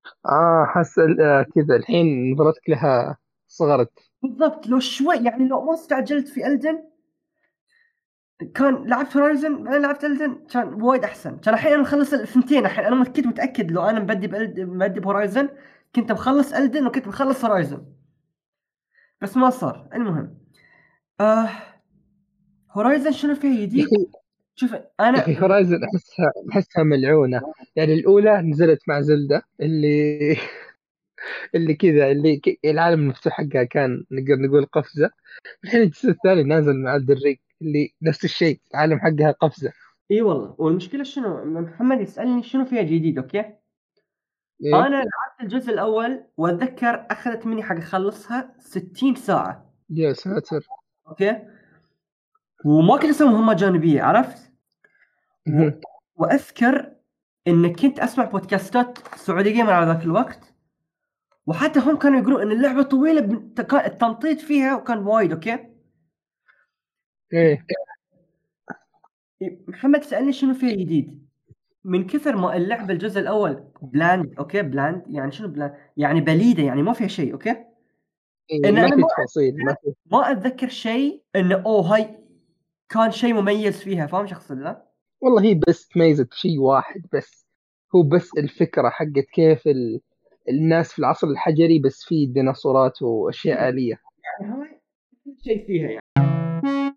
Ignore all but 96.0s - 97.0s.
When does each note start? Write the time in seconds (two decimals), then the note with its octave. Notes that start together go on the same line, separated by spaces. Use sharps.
96.16 C#3 E3
96.63 C#4